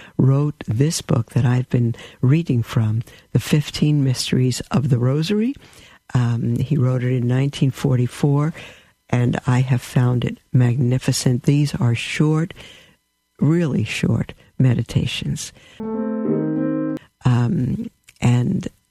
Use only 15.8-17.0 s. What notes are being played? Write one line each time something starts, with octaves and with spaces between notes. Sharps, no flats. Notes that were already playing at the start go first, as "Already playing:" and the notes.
Already playing: A3
C4
D#3
C4